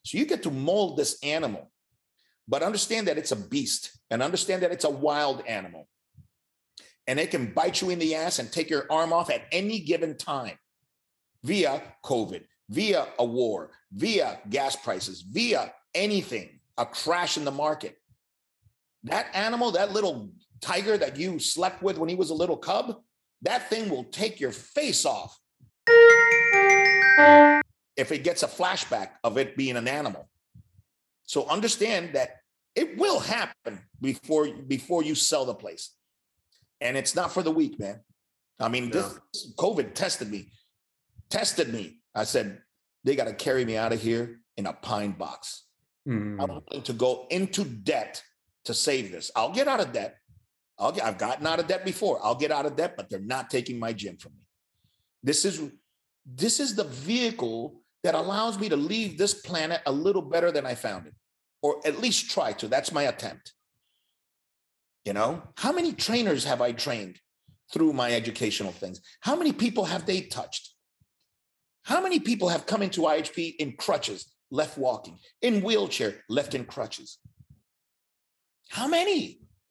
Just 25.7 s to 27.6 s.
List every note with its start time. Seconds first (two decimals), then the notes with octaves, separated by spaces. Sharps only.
25.87 A#4 A#6
26.10 C7
26.32 D7
26.52 G4 D7
26.70 C7
26.85 A#6
27.02 G6
27.18 D4